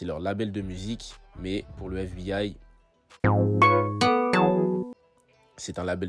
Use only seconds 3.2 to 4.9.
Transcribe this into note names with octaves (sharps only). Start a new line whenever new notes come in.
G#2 F3 C4
F4 B4 C#5 C#6
B3 D6
E3 F#3 G#4 A5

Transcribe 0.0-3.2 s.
leur label de musique mais pour le FBI